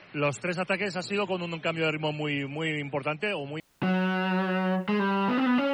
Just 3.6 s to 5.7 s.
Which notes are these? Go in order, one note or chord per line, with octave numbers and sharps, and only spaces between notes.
F#3
G#3
G3
B3
C4
B3
C#4